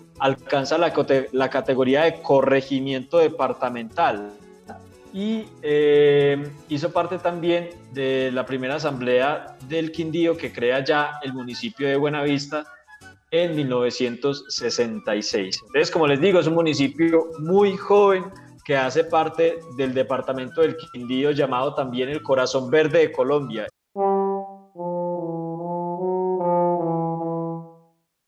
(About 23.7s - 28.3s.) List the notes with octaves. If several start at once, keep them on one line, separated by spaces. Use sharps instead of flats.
G3
F3
E3
F3
F#3
F3
E3
E3